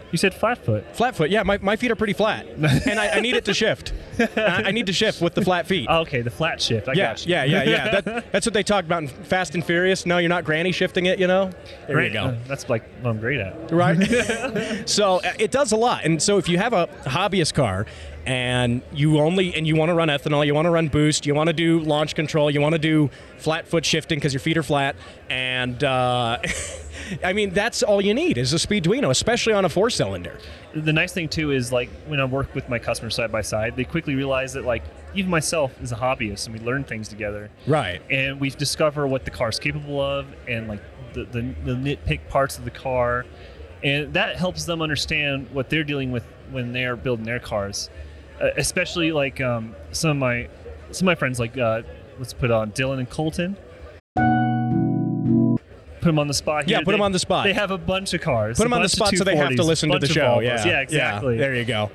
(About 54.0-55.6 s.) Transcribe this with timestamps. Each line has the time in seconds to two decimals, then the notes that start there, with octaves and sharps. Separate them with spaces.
54.16 B2 A#3 D#4 F#5
54.71 D#3 F#3 C#4 E4
55.25 B2 A#3 C#4 E4